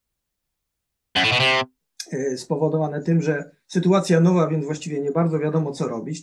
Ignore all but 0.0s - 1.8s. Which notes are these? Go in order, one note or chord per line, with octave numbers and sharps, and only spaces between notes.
F#2
A2
B2
C3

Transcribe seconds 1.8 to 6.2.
spowodowane tym, że sytuacja nowa, więc właściwie nie bardzo wiadomo, co robić.